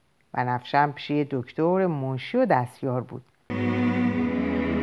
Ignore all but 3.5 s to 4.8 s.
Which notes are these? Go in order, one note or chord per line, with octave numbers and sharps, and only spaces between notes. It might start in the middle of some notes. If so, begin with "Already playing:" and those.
Already playing: G#2 F#3 B3
E2 C#3 E3 G#3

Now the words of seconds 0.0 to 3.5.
و نفشم پیشی دکتر منشی و دستیار بود.